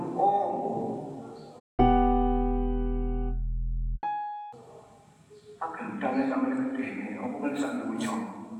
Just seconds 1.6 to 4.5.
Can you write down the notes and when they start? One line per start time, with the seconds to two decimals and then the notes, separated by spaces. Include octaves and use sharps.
1.79 E1 B3 G4 F#5
4.03 G#5